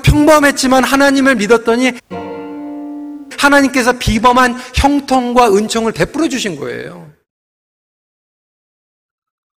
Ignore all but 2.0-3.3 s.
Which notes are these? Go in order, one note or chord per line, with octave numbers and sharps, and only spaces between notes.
C#4 D4 A#4 C5 D5 F5